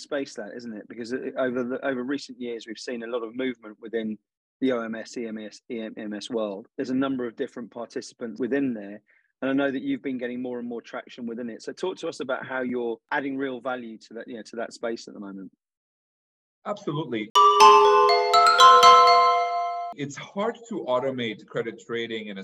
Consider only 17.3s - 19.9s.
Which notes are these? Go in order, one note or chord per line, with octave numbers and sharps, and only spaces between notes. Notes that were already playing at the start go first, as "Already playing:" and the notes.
G#4 B5 D6
G#4 A5 C6
B4
F5
F5 E6
F6
B4 C6 E6
F5 C6 E6
F5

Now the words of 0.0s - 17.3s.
space, that isn't it? Because over the, over recent years, we've seen a lot of movement within the OMS, EMS, EMS world. There's a number of different participants within there. And I know that you've been getting more and more traction within it. So talk to us about how you're adding real value to that, you know, to that space at the moment. Absolutely.